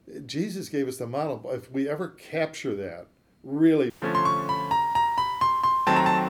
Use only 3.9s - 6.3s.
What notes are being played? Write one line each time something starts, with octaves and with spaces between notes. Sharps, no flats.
D3 F3 A3 C#4
C6
C#6
B5
A#5
A#5
B5
C6
C6
D#3 F#3 A3 C4 A5
A#5
A5